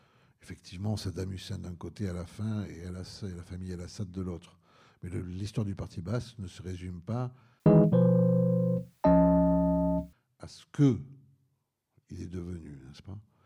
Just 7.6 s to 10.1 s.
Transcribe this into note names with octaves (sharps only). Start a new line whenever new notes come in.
D#3 E3 G#3 D#4 G#4 D#5
B2 F3 B4 C5
C#2 F3 C#4 D#5 A5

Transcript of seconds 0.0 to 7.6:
effectivement Saddam Hussein d'un côté à la fin et, la famille El-Assad de l'autre. Mais l'histoire du parti basse ne se résume pas